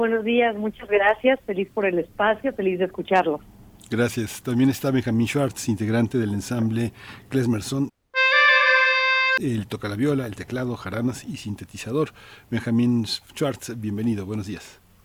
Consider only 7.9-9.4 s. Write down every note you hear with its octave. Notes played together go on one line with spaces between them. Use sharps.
C5
D5
C5
D5
C5